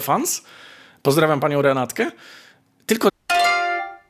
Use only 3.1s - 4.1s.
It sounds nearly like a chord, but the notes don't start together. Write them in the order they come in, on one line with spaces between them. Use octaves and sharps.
F4 G4 D5 F5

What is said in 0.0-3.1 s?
Fans. Pozdrawiam panią Renatkę. Tylko